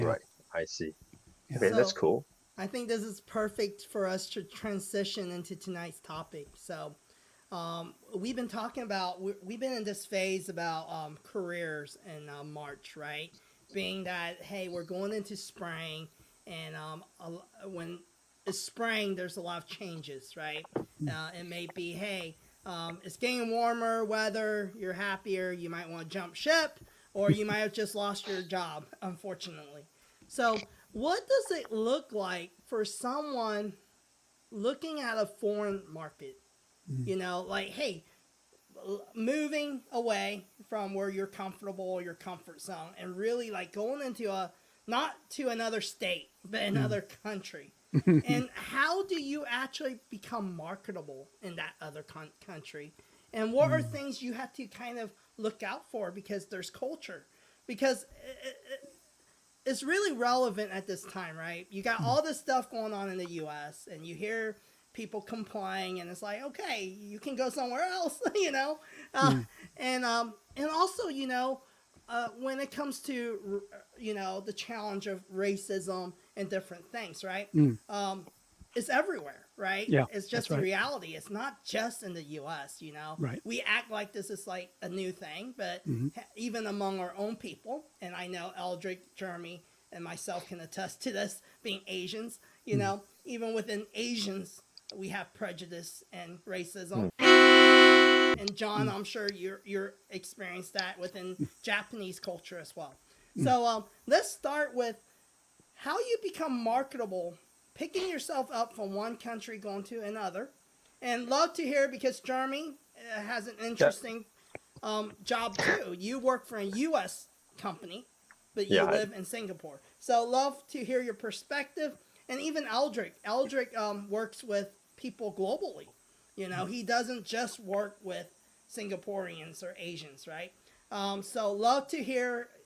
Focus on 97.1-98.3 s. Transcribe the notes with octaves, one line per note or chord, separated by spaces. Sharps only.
C4 E4 F#4